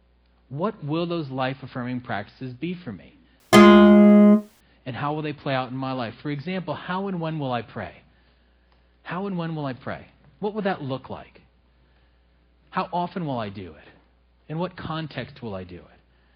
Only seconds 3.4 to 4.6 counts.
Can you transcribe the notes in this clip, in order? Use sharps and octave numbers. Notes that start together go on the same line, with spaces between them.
G#3 F4